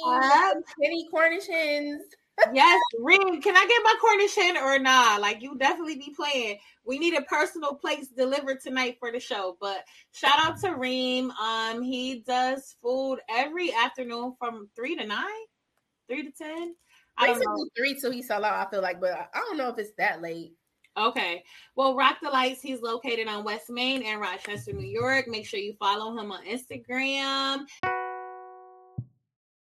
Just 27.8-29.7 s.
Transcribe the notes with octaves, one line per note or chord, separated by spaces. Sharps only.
F#4 B4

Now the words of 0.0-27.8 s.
Up. Kenny Cornish hens. Yes, Reem. Can I get my Cornish hen or nah? Like you definitely be playing. We need a personal plates delivered tonight for the show. But shout out to Reem. Um, he does food every afternoon from three to nine, three to ten. I don't know. Basically three till he sell out. I feel like, but I don't know if it's that late. Okay. Well, Rock the Lights, he's located on West Main in Rochester, New York. Make sure you follow him on Instagram